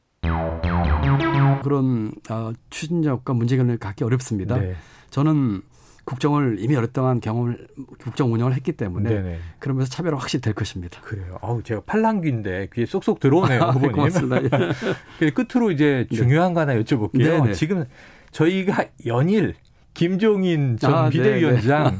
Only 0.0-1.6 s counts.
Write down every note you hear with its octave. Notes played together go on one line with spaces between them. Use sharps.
E2
F2
D2
C#3
E4
C#3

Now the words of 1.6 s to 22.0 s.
그런 어, 추진력과 문제 해결을 갖기 어렵습니다. 네. 저는 국정을 이미 오랫동안 경험을 국정 운영을 했기 때문에 네네. 그러면서 차별화 확실히 될 것입니다. 그래요. 아우 제가 팔랑귀인데 귀에 쏙쏙 들어오네요, 후보님. 고맙습니다. 예. 끝으로 이제 네. 중요한 거 하나 여쭤볼게요. 네네. 지금 저희가 연일 김종인 전 아, 비대위원장